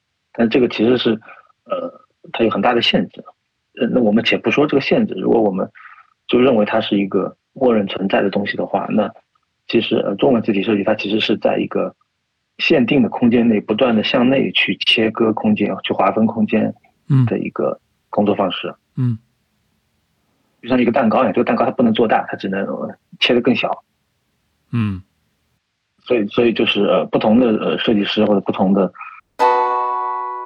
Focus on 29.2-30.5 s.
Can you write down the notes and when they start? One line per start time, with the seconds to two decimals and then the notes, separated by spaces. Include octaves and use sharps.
29.39 F#4 B4 D#5 A5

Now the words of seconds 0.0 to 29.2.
但这个其实是，呃，它有很大的限制。呃，那我们且不说这个限制，如果我们就认为它是一个默认存在的东西的话，那其实呃，中文字体设计它其实是在一个限定的空间内不断的向内去切割空间、去划分空间嗯的一个工作方式，嗯就像一个蛋糕一样，这个蛋糕它不能做大，它只能呃切得更小。嗯所以，所以就是呃，不同的呃设计师或者不同的